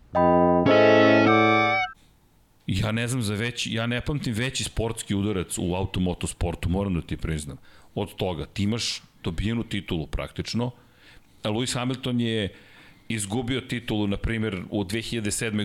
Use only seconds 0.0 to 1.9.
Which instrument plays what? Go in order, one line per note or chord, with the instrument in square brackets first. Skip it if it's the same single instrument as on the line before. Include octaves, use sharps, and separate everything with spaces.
[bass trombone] F2 [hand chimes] D#5 G5 B5
[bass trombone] A2 [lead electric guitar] C#4 G#5 [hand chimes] G#4 C5 D#5 [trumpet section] A4 E5
[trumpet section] G#4 D5 D6 [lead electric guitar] F#5 [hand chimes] E6 G6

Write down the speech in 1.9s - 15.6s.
ja ne znam za veći, ja ne pamtim veći sportski udarac u automotosportu, moram da ti priznam. Od toga, ti imaš dobijenu titulu praktično. Lewis Hamilton je izgubio titulu, na primjer, u 2007.